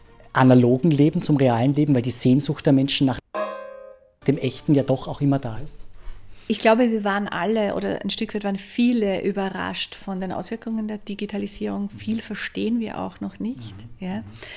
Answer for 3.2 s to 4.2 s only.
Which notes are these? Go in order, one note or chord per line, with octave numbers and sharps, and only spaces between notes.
G#3 C5 C#5 D#5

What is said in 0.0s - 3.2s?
analogen Leben, zum realen Leben, weil die Sehnsucht der Menschen nach